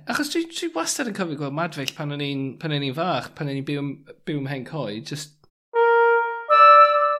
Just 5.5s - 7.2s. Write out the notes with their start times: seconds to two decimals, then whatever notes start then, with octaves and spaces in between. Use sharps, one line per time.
5.75 A#4
6.50 D5 E6